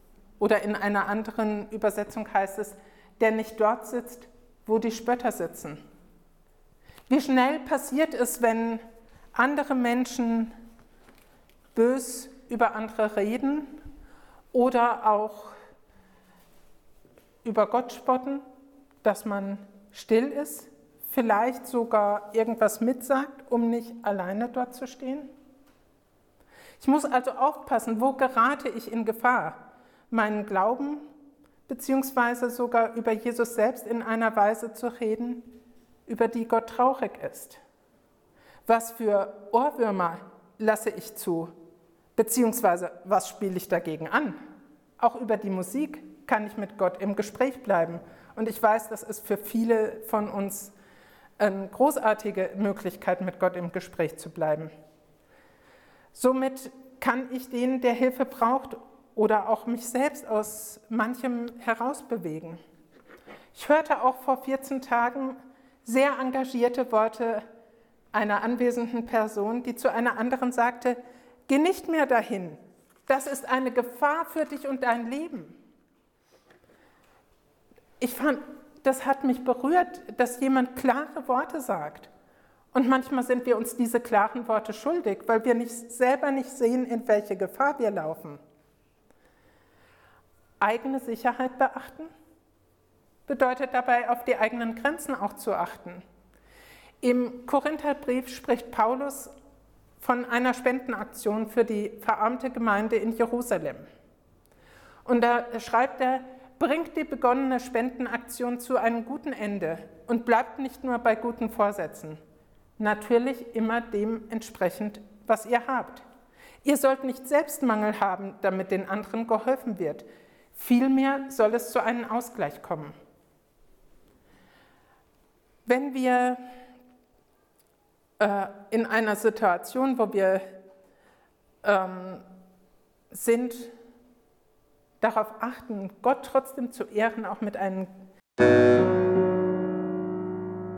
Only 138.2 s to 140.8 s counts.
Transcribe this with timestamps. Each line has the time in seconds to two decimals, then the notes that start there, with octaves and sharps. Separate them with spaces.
138.39 G#1 B2
138.77 F#3
139.16 F#3